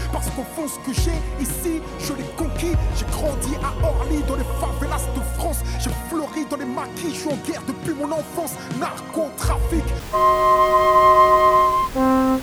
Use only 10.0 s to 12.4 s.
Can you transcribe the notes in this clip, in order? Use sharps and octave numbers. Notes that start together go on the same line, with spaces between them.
F#4 D#5 C6
C4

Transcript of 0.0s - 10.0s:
Parce qu'au fond, ce que j'ai ici, je l'ai conquis. J'ai grandi à Orly, dans les favelas de France. J'ai fleuri dans les maquis, je suis en guerre depuis mon enfance. Narcotrafic,